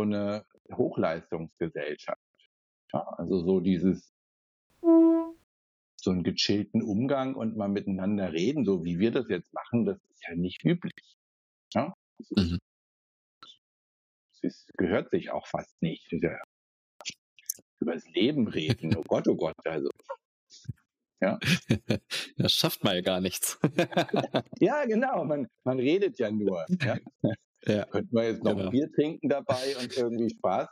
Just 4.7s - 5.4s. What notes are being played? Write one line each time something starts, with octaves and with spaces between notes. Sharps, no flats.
E4